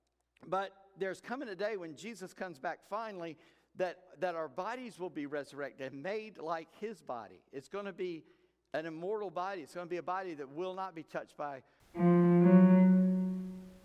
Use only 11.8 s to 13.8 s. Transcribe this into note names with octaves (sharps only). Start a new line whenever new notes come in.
F3
F#3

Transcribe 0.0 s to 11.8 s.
but there's coming a day when Jesus comes back finally that, that our bodies will be resurrected, and made like his body. It's going to be an immortal body. It's going to be a body that will not be touched by